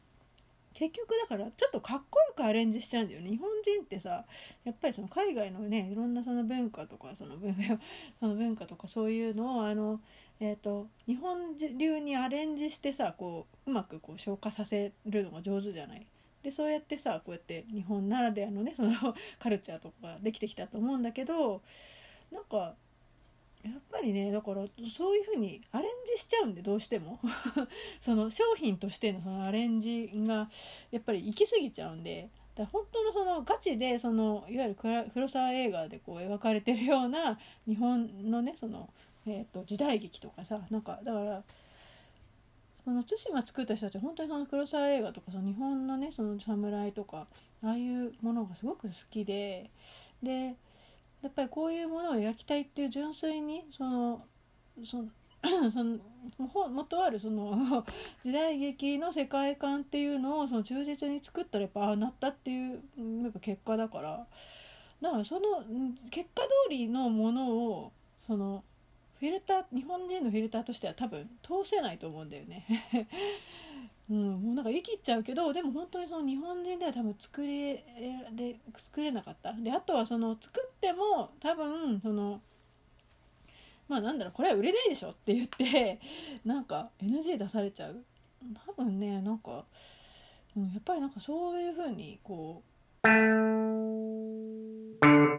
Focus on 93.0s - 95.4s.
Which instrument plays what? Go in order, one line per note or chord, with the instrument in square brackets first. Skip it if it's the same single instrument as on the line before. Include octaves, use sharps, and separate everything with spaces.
[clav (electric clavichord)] A3
D3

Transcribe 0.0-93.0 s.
結局だからちょっとかっこよくアレンジしちゃうんだよね日本人ってさやっぱりその海外のねいろんなその文化とかその文化その文化とかそういうのをあの、えーと、日本流にアレンジしてさこううまくこう消化させるのが上手じゃない？でそうやってさこうやって日本ならではのねそのカルチャーとかができてきたと思うんだけどなんかやっぱりねだからそういう風にアレンジしちゃうんでどうしても。その商品としてのそのアレンジがやっぱり行き過ぎちゃうんでだ本当のそのガチでそのいわゆる黒沢映画でこう描かれてるような日本のねその、えーと、時代劇とかさなんかだからその対馬作った人たちは本当にその黒沢映画とかその日本のねその侍とかああいうものがすごく好きででやっぱりこういうものを焼きたいっていう純粋にそのそのその元あるその時代劇の世界観っていうのをその忠実に作ったらやっぱああなったっていうやっぱ結果だから。だからその結果通りのものをそのフィルター日本人のフィルターとしては多分通せないと思うんだよね。うん、もうなんか言い切っちゃうけどでも本当にその日本人では多分作れで作れなかった。であとはその作っても多分そのまあなんだろうこれは売れないでしょって言って なんか NG 出されちゃう。多分ねなんか、うん、やっぱりなんかそういうふうにこ